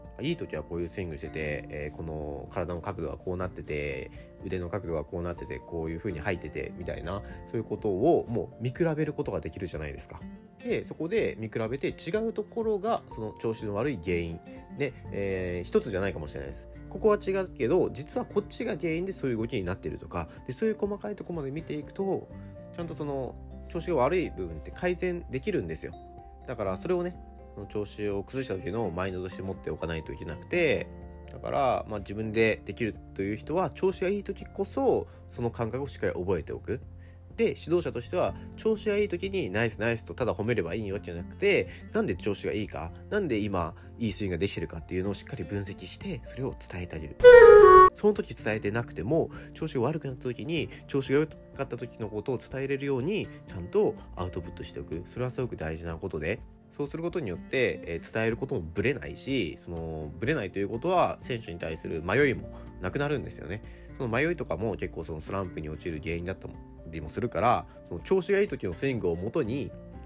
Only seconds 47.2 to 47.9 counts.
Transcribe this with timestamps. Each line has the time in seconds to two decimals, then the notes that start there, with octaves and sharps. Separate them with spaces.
47.24 B4
47.33 A#4
47.42 G#4
47.62 F#4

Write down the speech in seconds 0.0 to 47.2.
いい時はこういうスイングしてて、えー、この体の角度がこうなってて腕の角度がこうなっててこういう風に入っててみたいなそういうことをもう見比べることができるじゃないですか。でそこで見比べて違うところがその調子の悪い原因で、えー、一つじゃないかもしれないです。ここは違うけど実はこっちが原因でそういう動きになってるとかでそういう細かいとこまで見ていくとちゃんとその調子が悪い部分って改善できるんですよ。だからそれをねの調子を崩した時のマインドとして持っておかないといけなくてだから、まあ、自分でできるという人は調子がいい時こそその感覚をしっかり覚えておく。で指導者としては調子がいい時にナイスナイスとただ褒めればいいわけじゃなくてなんで調子がいいかなんで今いいスイングができてるかっていうのをしっかり分析してそれを伝えてあげる。